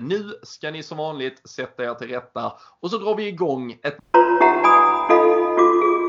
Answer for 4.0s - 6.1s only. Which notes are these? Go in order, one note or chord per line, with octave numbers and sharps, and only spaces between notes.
F4 B4 C#5 A#5 C6
D#4 G4 E5 F#5 A#5
D5 G#5 B5 D#6
D#4 F4 A4 D#5 F5 B5
F4 F#4 D6
G#4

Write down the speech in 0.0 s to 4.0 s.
Nu ska ni som vanligt sätta er till rätta och så drar vi igång ett